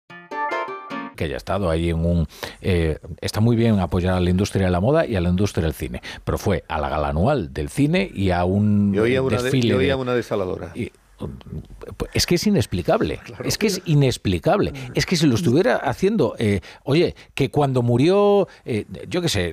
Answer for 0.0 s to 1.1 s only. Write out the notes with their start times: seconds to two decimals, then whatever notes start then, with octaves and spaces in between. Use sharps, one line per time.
0.10 F3
0.31 D4 G4 A4
0.51 F4 A4 A#4 C5 E5
0.68 G4
0.90 F3 A3 A#3 C#4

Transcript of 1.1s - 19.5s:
que haya estado ahí en un, eh, está muy bien apoyar a la industria de la moda y a la industria del cine, pero fue a la gala anual del cine y a un Yo oía una, de- desfile. yo oía de- una desaladora. y- es que es inexplicable, es que es inexplicable. Es que si lo estuviera haciendo, eh, oye, que cuando murió, eh, yo qué sé,